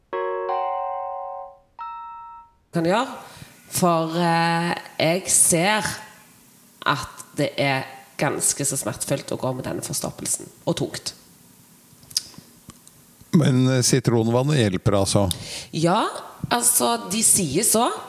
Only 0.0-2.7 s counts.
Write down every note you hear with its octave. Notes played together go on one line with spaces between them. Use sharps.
F#4 A#4 C#5 A#5 C#6 G#6
C#5 F#5 G5 A#5 C6
A#5 E6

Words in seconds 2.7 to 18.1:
kan gjøre. For eh, jeg ser at det er ganske så smertefullt å gå med denne forstoppelsen. Og tungt. Men sitronvann sitronvannet hjelper altså? Ja, altså de sier så.